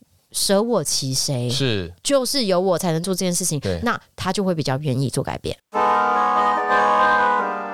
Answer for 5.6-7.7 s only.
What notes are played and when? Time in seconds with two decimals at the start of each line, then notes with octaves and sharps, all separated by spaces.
5.74 G#3 B3 D#4 A4
5.95 A#4
6.15 C#5
6.36 D#5
6.56 G#3 B3 D#4 D5
6.70 C5
6.77 C#5
6.98 C5
7.18 B4
7.39 G3 A#3 D4 A#4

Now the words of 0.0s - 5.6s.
舍我其谁？是，就是有我才能做这件事情。对，那他就会比较愿意做改变。